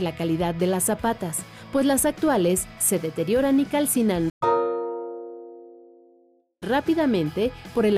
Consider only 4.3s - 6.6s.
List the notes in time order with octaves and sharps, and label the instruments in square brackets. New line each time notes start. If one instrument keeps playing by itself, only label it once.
[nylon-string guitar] C4 F4 A#4 [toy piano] C#5 A#5 D#6